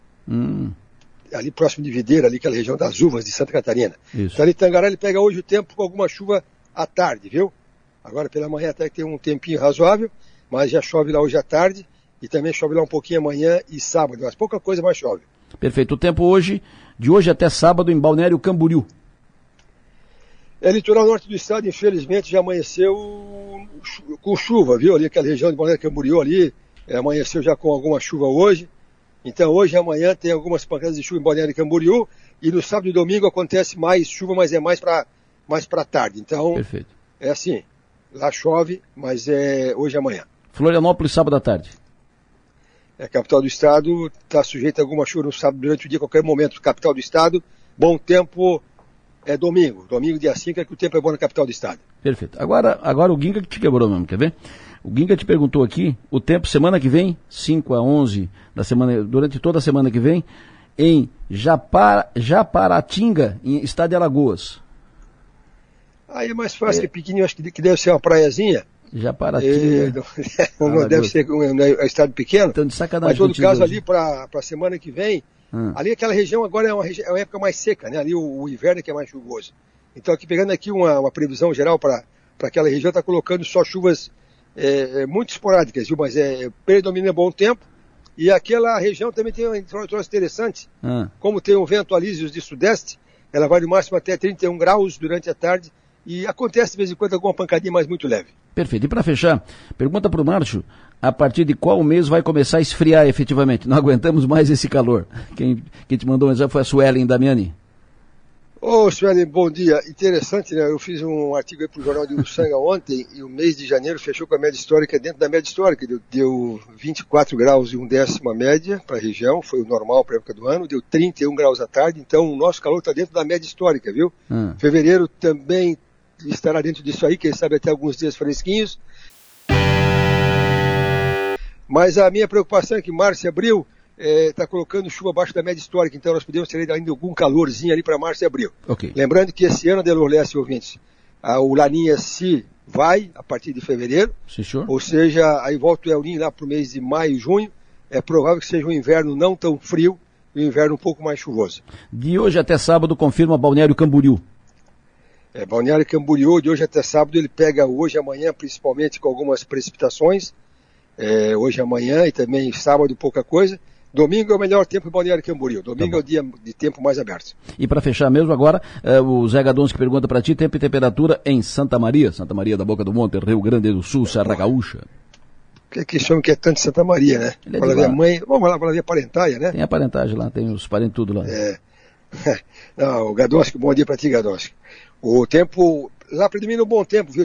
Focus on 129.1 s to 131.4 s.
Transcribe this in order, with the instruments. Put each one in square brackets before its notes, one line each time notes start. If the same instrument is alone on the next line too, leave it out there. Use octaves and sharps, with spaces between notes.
[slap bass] F1 F2 C#3 [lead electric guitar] G4 B4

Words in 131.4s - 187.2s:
Mas a minha preocupação é que março e abril está colocando chuva abaixo da média histórica, então nós podemos ter ainda algum calorzinho ali para março e abril. ok. Lembrando que esse ano, Delor Leste, ouvintes, a, o Laninha se vai a partir de fevereiro, Sim, ou seja, aí volta o El Niño lá para o mês de maio e junho, é provável que seja um inverno não tão frio um inverno um pouco mais chuvoso. De hoje até sábado, confirma Balneário Camboriú. É, Balneário Camboriú, de hoje até sábado, ele pega hoje amanhã, principalmente com algumas precipitações, é, hoje amanhã e também sábado pouca coisa. Domingo é o melhor tempo em Balneário Camboriú. Domingo Tá é o dia de tempo mais aberto. E para fechar mesmo agora, eh, o Zé Gadonski pergunta para ti, tempo e temperatura em Santa Maria, Santa Maria da Boca do Monte, Rio Grande do Sul, Serra Gaúcha. Que é que esse homem quer tanto Santa Maria, né? Ele é Para de ver lá. a mãe, vamos lá, para ver a parentaia, né? Tem a parentagem lá, tem os parentes tudo lá. É. Não, o Gadonski, bom dia para ti, Gadonski. O tempo, lá predomina um bom tempo, viu?